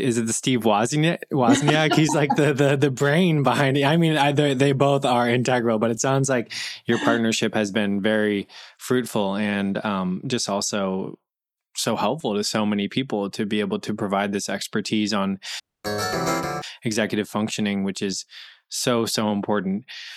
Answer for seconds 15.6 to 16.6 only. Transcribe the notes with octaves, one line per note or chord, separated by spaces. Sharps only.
G#2 C#5
A4 A#4 C#5 F#5 A5
C3 E3 F#3
E3 A#3 C4 C#4 F4
D3 F3